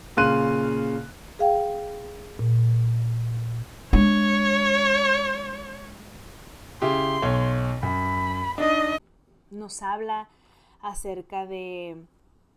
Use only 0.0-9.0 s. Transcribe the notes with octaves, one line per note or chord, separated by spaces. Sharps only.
A#2 C#3 F5 C6 F#6 D#7
G#4 F5 G5
A#2
G#3 D4 C#5
C#3 E4 G4 C6
B1 C#5
F#2 B5
D4 D#4 D#5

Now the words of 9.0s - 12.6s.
nos habla acerca de